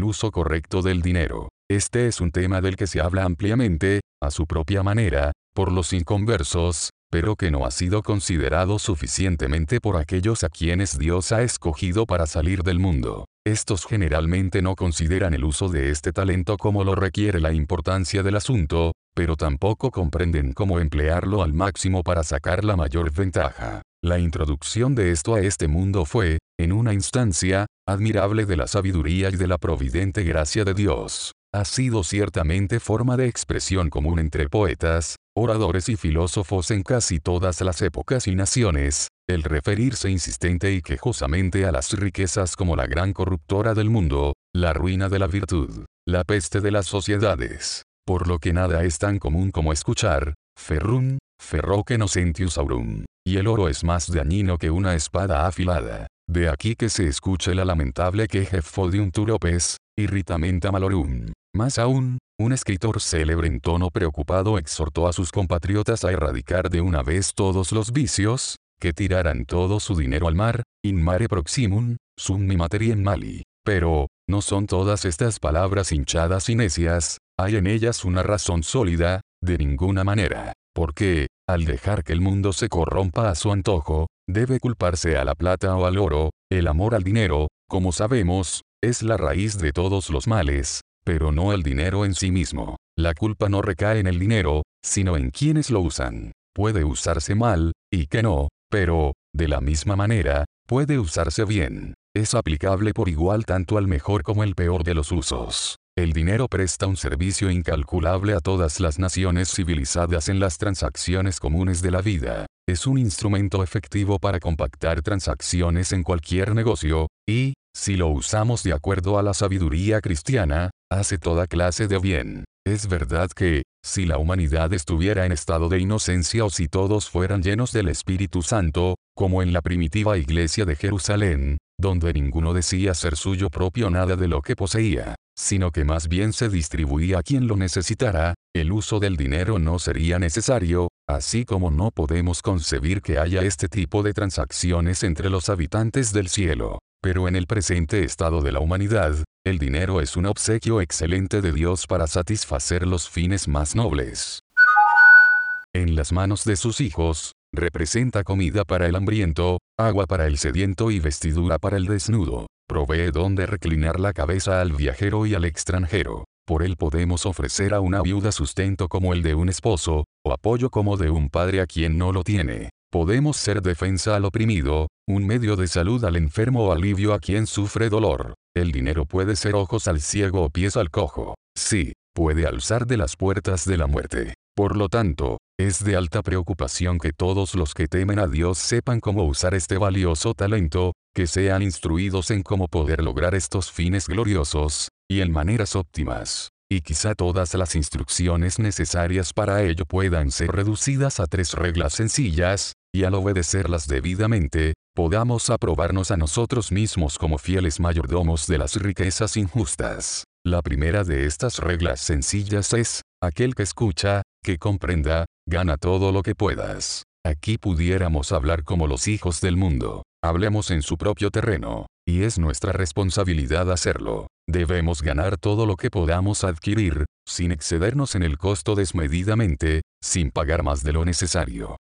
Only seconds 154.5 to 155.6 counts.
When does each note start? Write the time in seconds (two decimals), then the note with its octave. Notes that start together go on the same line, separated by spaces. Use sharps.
154.57 F#6
154.66 D#6
154.76 G#5
154.85 A#5
154.95 F#6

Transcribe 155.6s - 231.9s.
En las manos de sus hijos, representa comida para el hambriento, agua para el sediento y vestidura para el desnudo. Provee donde reclinar la cabeza al viajero y al extranjero. Por él podemos ofrecer a una viuda sustento como el de un esposo, o apoyo como de un padre a quien no lo tiene. Podemos ser defensa al oprimido, un medio de salud al enfermo o alivio a quien sufre dolor. El dinero puede ser ojos al ciego o pies al cojo. Sí, puede alzar de las puertas de la muerte. Por lo tanto, es de alta preocupación que todos los que temen a Dios sepan cómo usar este valioso talento, que sean instruidos en cómo poder lograr estos fines gloriosos, y en maneras óptimas. Y quizá todas las instrucciones necesarias para ello puedan ser reducidas a tres reglas sencillas, y al obedecerlas debidamente, podamos aprobarnos a nosotros mismos como fieles mayordomos de las riquezas injustas. La primera de estas reglas sencillas es, aquel que escucha, que comprenda, gana todo lo que puedas. Aquí pudiéramos hablar como los hijos del mundo. Hablemos en su propio terreno, y es nuestra responsabilidad hacerlo. Debemos ganar todo lo que podamos adquirir, sin excedernos en el costo desmedidamente, sin pagar más de lo necesario.